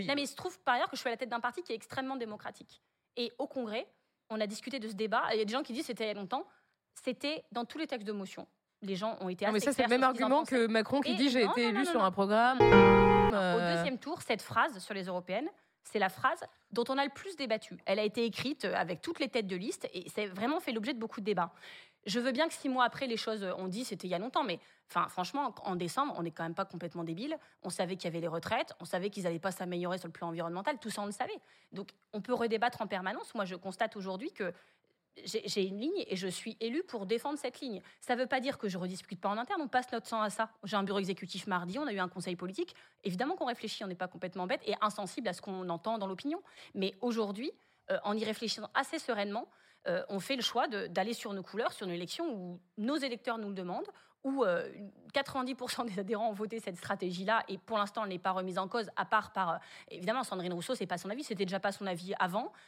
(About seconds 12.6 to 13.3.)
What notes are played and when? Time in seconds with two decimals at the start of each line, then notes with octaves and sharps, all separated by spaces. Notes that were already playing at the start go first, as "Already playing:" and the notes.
Already playing: A#2 G#4 A#4
12.72 G3 A#4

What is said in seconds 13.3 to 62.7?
Non, non. Au euh, deuxième tour, cette phrase sur les européennes, c'est la phrase dont on a le plus débattu. Elle a été écrite euh, avec toutes les têtes de liste et c'est vraiment fait l'objet de beaucoup de débats. Je veux bien que six mois après, les choses, on dit c'était il y a longtemps, mais enfin, franchement, en décembre, on n'est quand même pas complètement débile. On savait qu'il y avait les retraites, on savait qu'ils n'allaient pas s'améliorer sur le plan environnemental, tout ça on le savait. Donc on peut redébattre en permanence. Moi, je constate aujourd'hui que j'ai une ligne et je suis élue pour défendre cette ligne. Ça ne veut pas dire que je rediscute pas en interne, on passe notre temps à ça. J'ai un bureau exécutif mardi, on a eu un conseil politique. Évidemment qu'on réfléchit, on n'est pas complètement bête et insensible à ce qu'on entend dans l'opinion. Mais aujourd'hui, euh, en y réfléchissant assez sereinement, euh, on fait le choix d'aller sur nos couleurs, sur une élection où nos électeurs nous le demandent, où euh, 90% des adhérents ont voté cette stratégie-là, et pour l'instant, elle n'est pas remise en cause, à part par... euh, évidemment, Sandrine Rousseau, c'est pas son avis, c'était déjà pas son avis avant.